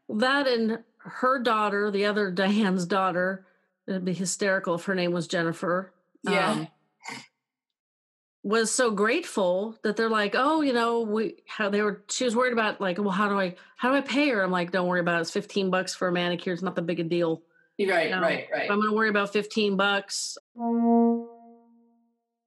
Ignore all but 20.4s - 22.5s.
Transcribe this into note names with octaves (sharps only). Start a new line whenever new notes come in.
A#3